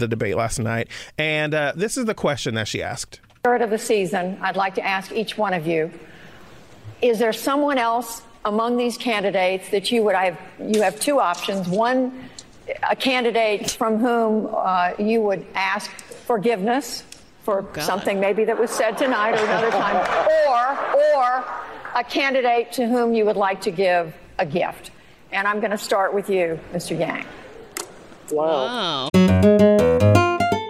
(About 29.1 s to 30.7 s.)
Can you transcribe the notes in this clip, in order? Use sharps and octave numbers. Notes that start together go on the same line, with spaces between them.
F#3
F#2
G#3
G#3
E2
G#2
F4
F5
A4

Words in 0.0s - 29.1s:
the debate last night, and uh, this is the question that she asked. third of the season, I'd like to ask each one of you: Is there someone else among these candidates that you would have? You have two options. One, a candidate from whom uh, you would ask forgiveness for something maybe that was said tonight or another time, or or a candidate to whom you would like to give a gift. And I'm going to start with you, Mr. Yang. Wow.